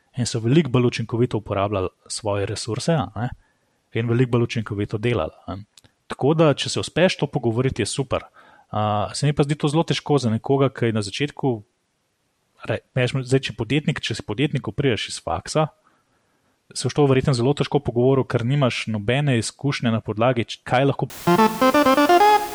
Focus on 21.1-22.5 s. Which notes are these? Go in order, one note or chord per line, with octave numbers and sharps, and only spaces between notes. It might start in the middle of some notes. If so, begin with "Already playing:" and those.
F3
A3
C4
D4
C4
D4
F4
G#4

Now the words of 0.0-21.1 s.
in so veliko bolj učinkovito uporabljali svoje resurse. Ne in veliko bolj učinkovito delala. Tako da, če se uspeš to pogovoriti, je super. Uh, se mi pa zdi to zelo težko za nekoga, ki je na začetku, rečeš, zdaj, če, podjetnik, če si podjetnik, priješ iz faksa, se v to verjetno zelo težko pogovoriti, ker nimaš nobene izkušnje na podlagi, kaj lahko